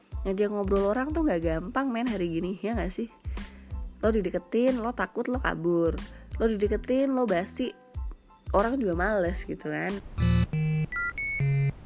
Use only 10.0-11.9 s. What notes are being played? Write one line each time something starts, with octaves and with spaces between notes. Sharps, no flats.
D#2 A#2 F3
D#3
F6 B6
C#7
C#3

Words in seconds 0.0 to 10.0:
Ngajak ngobrol orang tuh nggak gampang men hari gini ya nggak sih? Lo dideketin lo takut lo kabur. Lo dideketin lo basi orang juga males gitu kan.